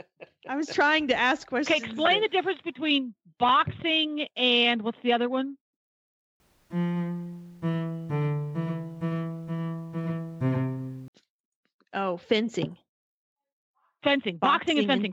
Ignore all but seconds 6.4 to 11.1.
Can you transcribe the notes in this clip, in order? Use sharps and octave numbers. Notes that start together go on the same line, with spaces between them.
F3
E3
D3
E3
E3
E3
E3
C3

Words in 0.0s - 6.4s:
I was trying to ask questions. Okay, explain the difference between boxing and what's the other one?